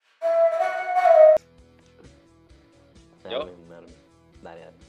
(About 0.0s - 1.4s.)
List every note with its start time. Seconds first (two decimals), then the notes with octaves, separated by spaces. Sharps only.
0.22 E5
0.51 E5
0.58 F#5
0.94 F#5
1.05 E5
1.14 D#5